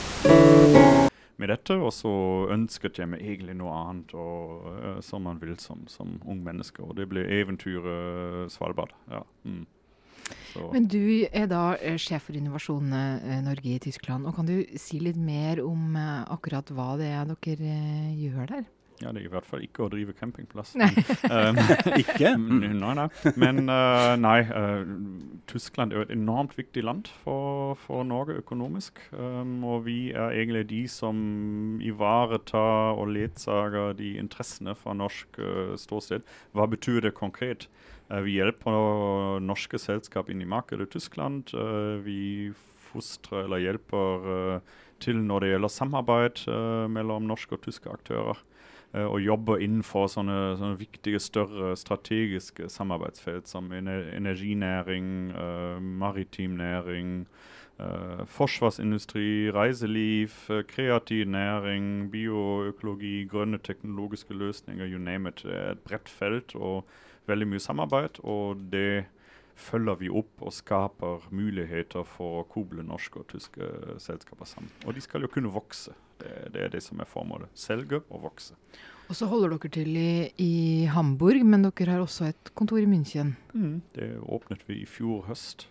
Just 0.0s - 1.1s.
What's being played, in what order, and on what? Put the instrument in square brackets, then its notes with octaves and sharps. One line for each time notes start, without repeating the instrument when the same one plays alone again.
[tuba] D3 [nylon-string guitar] E3 C#5
[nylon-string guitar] E2 C3 C#4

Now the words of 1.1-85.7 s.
med, dette. Og så ønsket jeg meg egentlig noe annet og, uh, som man vil som, som, ung menneske. Og det ble eventyret Svalbard. Ja. Mm. Men du er da eh, sjef for Innovasjon eh, Norge i Tyskland. og Kan du si litt mer om akkurat hva det er dere gjør der? Ja, det er i hvert fall ikke å drive campingplass. Nei. um, ikke? Nei, nei. Men uh, nei, uh, Tyskland er jo et enormt viktig land for, for Norge økonomisk. Um, og vi er egentlig de som ivaretar og ledsager de interessene fra norsk uh, ståsted. Hva betyr det konkret? vi hjelper norske selskap inn i markedet i Tyskland. vi fostrer eller hjelper til når det gjelder samarbeid mellom norske og tyske aktører. Eh, og jobber innenfor sånne, sånne, viktige, større strategiske samarbeidsfelt som energinæring, uh, maritim næring, uh, forsvarsindustri, reiseliv, uh, kreativ næring, bioøkologi, grønne teknologiske løsninger, you name it. Det er et bredt felt og veldig mye samarbeid. og det følger vi opp og skaper muligheter for å koble norske og tyske selskaper sammen. Og de skal jo kunne vokse. Det, det, er det som er formålet. Selge og vokse. Og så holder dere til i, i, Hamburg, men dere har også et kontor i München. Mm, det åpnet vi i fjor høst.